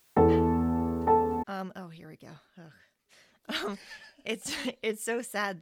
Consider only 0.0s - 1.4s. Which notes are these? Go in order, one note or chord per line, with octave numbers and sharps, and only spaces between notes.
E2 E3 A4 A5
A4 A5